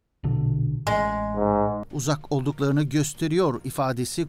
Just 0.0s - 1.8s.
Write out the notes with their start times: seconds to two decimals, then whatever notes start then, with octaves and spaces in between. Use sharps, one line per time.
0.24 A#1 B2 D3
0.87 A1 G#3
1.36 G#2